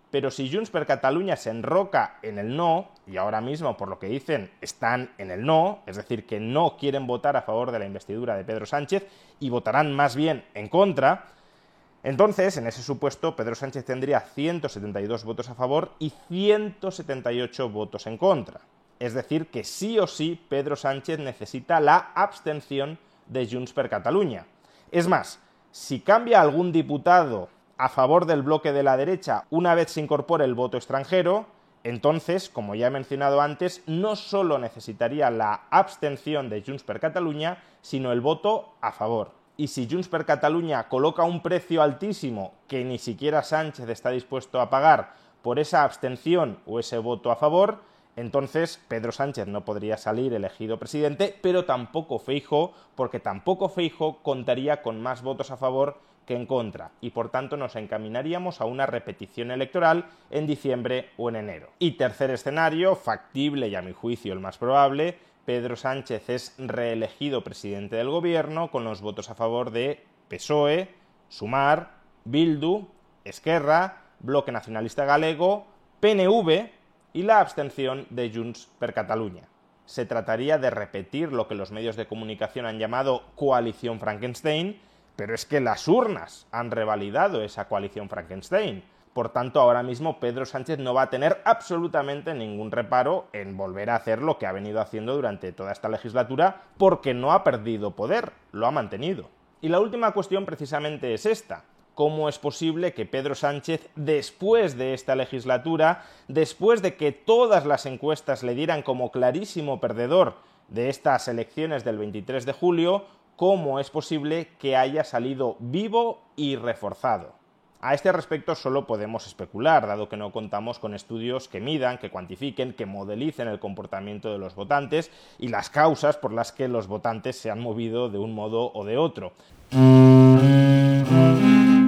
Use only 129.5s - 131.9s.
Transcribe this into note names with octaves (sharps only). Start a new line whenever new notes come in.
C3
C#3
C3 E3
G#3 C4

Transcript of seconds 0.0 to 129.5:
pero si Junts per Catalunya se enroca en el no, y ahora mismo por lo que dicen están en el no, es decir, que no quieren votar a favor de la investidura de Pedro Sánchez y votarán más bien en contra, entonces, en ese supuesto, Pedro Sánchez tendría 172 votos a favor y 178 votos en contra. Es decir, que sí o sí Pedro Sánchez necesita la abstención de Junts per Catalunya. Es más, si cambia algún diputado a favor del bloque de la derecha una vez se incorpore el voto extranjero, entonces, como ya he mencionado antes, no solo necesitaría la abstención de Junts per Catalunya, sino el voto a favor. Y si Junts per Catalunya coloca un precio altísimo que ni siquiera Sánchez está dispuesto a pagar por esa abstención o ese voto a favor, entonces Pedro Sánchez no podría salir elegido presidente, pero tampoco Feijo, porque tampoco Feijo contaría con más votos a favor que en contra y por tanto nos encaminaríamos a una repetición electoral en diciembre o en enero. Y tercer escenario, factible y a mi juicio el más probable, Pedro Sánchez es reelegido presidente del gobierno con los votos a favor de PSOE, Sumar, Bildu, Esquerra, Bloque Nacionalista Galego, PNV y la abstención de Junts per Catalunya. Se trataría de repetir lo que los medios de comunicación han llamado coalición Frankenstein, pero es que las urnas han revalidado esa coalición Frankenstein. Por tanto, ahora mismo Pedro Sánchez no va a tener absolutamente ningún reparo en volver a hacer lo que ha venido haciendo durante toda esta legislatura porque no ha perdido poder, lo ha mantenido. Y la última cuestión precisamente es esta. ¿Cómo es posible que Pedro Sánchez, después de esta legislatura, después de que todas las encuestas le dieran como clarísimo perdedor de estas elecciones del 23 de julio, cómo es posible que haya salido vivo y reforzado. A este respecto solo podemos especular, dado que no contamos con estudios que midan, que cuantifiquen, que modelicen el comportamiento de los votantes y las causas por las que los votantes se han movido de un modo o de otro.